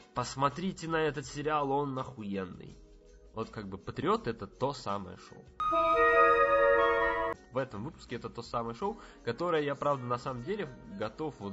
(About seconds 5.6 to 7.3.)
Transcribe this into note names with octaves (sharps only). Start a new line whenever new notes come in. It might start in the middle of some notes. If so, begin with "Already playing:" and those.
Already playing: D#6
E4
A#4
C#5
C#5
A#4
E4 C#6
E4 B5